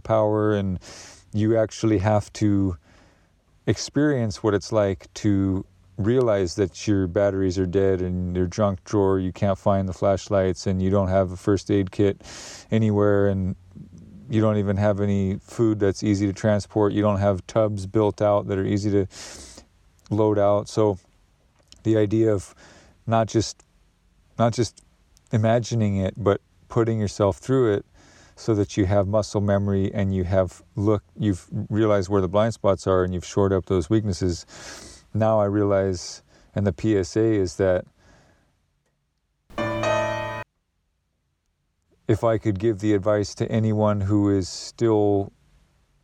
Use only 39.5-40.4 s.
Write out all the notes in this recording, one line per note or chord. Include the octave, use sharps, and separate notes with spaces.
A2 D5
A3 D#5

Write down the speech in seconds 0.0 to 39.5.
power, and you actually have to experience what it's like to realize that your batteries are dead and your junk drawer you can't find the flashlights and you don't have a first aid kit anywhere and you don't even have any food that's easy to transport. You don't have tubs built out that are easy to load out. So the idea of not just not just imagining it but putting yourself through it so that you have muscle memory and you have look you've realized where the blind spots are and you've shored up those weaknesses now I realize, and the PSA is that